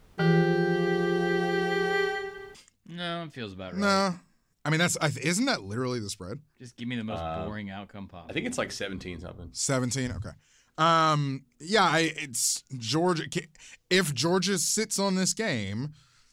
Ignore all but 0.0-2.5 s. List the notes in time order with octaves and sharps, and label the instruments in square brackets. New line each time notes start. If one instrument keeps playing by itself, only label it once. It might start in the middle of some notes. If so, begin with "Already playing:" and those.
[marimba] E3 [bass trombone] F3 [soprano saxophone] G4 [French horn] G#4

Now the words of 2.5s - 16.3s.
No, it feels about right. No, I mean that's I isn't that literally the spread? Just give me the most uh, boring outcome possible. I think it's like 17 something. 17, okay. Um yeah, I, it's Georgia if Georgia sits on this game,